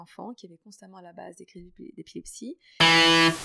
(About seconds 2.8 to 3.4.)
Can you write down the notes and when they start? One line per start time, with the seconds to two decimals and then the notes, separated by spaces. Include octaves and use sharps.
2.81 E3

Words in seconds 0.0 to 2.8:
enfant qui avait constamment à la base des crises d'épilepsie.